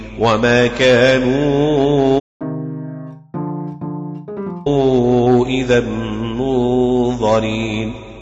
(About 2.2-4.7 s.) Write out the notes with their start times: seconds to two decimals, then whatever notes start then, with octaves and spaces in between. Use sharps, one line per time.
2.41 C3 D#3
3.34 D3 F3
3.81 D3 F3
4.28 G#3
4.37 G3
4.46 F3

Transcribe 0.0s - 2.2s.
وما كانوا